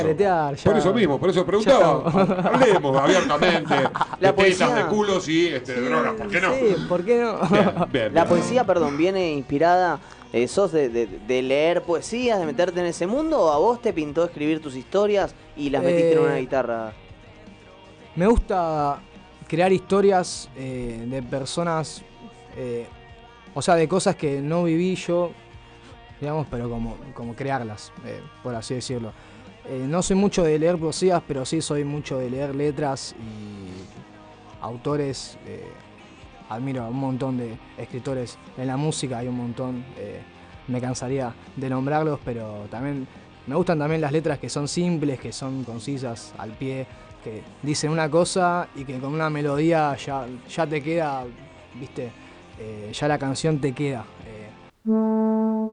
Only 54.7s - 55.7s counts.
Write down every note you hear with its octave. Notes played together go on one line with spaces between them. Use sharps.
A3